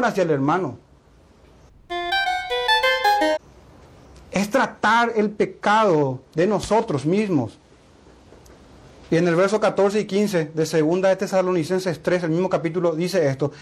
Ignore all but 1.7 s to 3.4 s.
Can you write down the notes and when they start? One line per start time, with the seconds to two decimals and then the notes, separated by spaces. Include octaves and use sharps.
1.91 F4
2.12 G5
2.26 F#5
2.50 B4
2.68 A5
2.83 C5
3.05 G#5
3.21 D#4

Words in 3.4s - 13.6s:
Es tratar el pecado de nosotros mismos. Y en el verso 14 y 15 de segunda de Tesalonicenses 3, el mismo capítulo, dice esto.